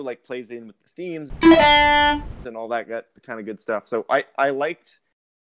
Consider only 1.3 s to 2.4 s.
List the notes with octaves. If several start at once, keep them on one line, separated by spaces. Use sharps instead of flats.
E4
E5
D4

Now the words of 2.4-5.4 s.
and all that kind of good stuff. So I I liked